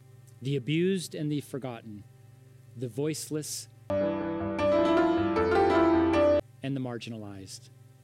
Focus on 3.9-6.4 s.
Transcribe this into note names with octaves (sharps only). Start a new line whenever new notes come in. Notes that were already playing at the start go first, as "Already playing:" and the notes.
Already playing: G2 D4
E3
E3
G2
G2 D4
E4
F3
E4
F3 F4
G2
F2 A4
F4
E3 G4
E4
E3 F4
F2
F2 D4